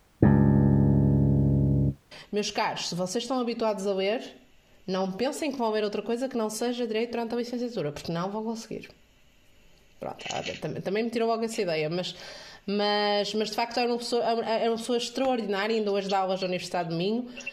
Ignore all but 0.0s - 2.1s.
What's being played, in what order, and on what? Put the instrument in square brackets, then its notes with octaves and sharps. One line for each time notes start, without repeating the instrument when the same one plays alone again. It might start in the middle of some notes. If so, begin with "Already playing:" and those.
[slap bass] C#2 G2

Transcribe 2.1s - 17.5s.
Meus caros, se vocês estão habituados a ler, não pensem que vão ler outra coisa que não seja direito durante a licenciatura, porque não vão conseguir. Pronto, ah, também, também me tirou logo essa ideia, mas, mas, mas de facto era uma pessoa, era uma pessoa extraordinária, ainda hoje dá aulas na Universidade de Minho,